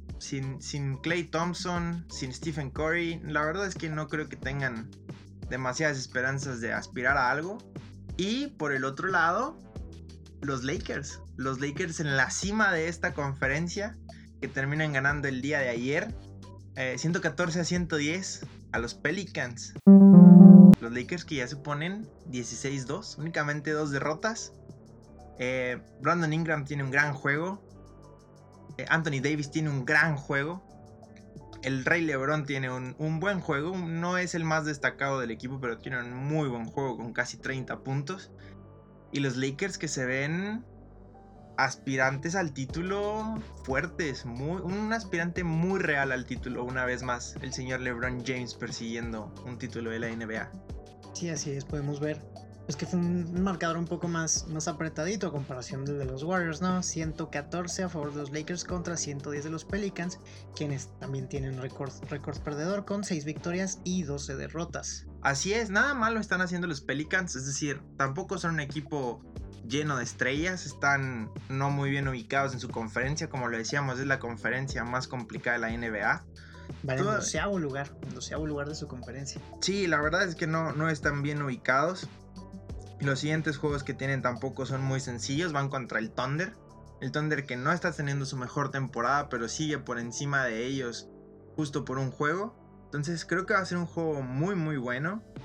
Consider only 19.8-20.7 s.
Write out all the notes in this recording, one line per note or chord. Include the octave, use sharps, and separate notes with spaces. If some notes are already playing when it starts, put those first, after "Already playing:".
G3
G3
F3
F3
G3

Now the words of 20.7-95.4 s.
Los Lakers que ya se ponen 16-2. Únicamente dos derrotas. Eh, Brandon Ingram tiene un gran juego. Eh, Anthony Davis tiene un gran juego. El Rey Lebron tiene un, un, buen juego. No es el más destacado del equipo, pero tiene un muy buen juego con casi 30 puntos. Y los Lakers que se ven aspirantes al título fuertes, muy, un aspirante muy real al título, una vez más, el señor LeBron James persiguiendo un título de la NBA. Sí, así es, podemos ver. Es que fue un marcador un poco más, más apretadito a comparación del de los Warriors, ¿no? 114 a favor de los Lakers contra 110 de los Pelicans, quienes también tienen récord, récord perdedor con 6 victorias y 12 derrotas. Así es, nada malo están haciendo los Pelicans, es decir, tampoco son un equipo lleno de estrellas, están no muy bien ubicados en su conferencia, como lo decíamos, es la conferencia más complicada de la NBA. Vale, en doceavo lugar, en doceavo lugar de su conferencia. Sí, la verdad es que no, no están bien ubicados. Los siguientes juegos que tienen tampoco son muy sencillos, van contra el Thunder. El Thunder que no está teniendo su mejor temporada, pero sigue por encima de ellos justo por un juego. Entonces creo que va a ser un juego muy muy bueno.